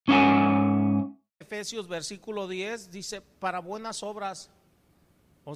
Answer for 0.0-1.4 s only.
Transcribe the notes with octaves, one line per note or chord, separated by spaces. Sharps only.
G#2 C#4 C#5 E5 F#5 G#5